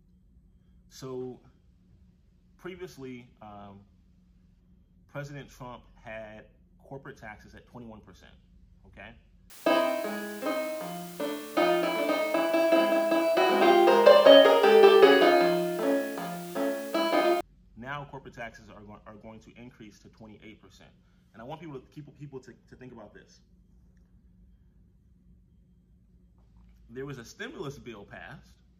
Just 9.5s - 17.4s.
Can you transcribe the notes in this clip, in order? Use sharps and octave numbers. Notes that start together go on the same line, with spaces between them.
C4 D#4 E4
G#3
C4 D#4
F3
A3 D4
F3 D#4 F4
E4
A3 D4
D#4
E3 E4
E4
G#3 C4 E4
E4
E3 E4
E4 F#4
G#3 C4
F4 G4
G#3 A#4 C5
C5 D5
C#4 C#5 D#5
G#4 A#4
G#3 G4 A4
G4 A4
C#4 F#4 G#4
D#4 F4
F3
A3 C#4
F3
A3 C#4
G#3 E4
D#4 F4
F4